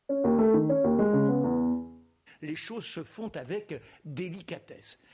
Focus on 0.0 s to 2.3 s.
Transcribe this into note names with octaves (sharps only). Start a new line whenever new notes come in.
C#4
D#2
A3
D#3
C#4
D#2
G#3
C#3
B3
E2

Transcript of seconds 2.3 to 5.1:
Les choses se font avec délicatesse.